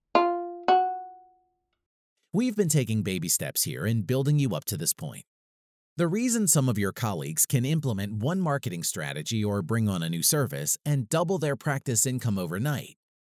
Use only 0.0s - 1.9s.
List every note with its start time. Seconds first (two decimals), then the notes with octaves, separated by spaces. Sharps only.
0.15 F4
0.68 F#4